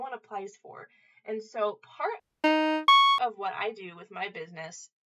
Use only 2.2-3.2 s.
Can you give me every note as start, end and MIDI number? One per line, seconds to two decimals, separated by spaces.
2.44 2.79 63
2.88 3.16 85